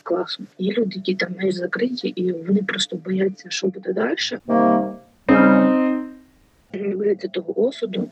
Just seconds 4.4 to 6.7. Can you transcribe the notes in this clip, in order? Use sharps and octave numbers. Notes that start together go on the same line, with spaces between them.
C3 D#3 G3 A#3
C#3 G3 C4 C#4 D#4